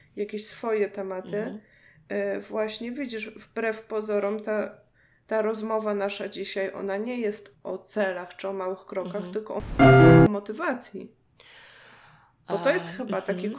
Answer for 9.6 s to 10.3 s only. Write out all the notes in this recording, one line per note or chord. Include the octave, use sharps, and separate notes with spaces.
C3 F5
E3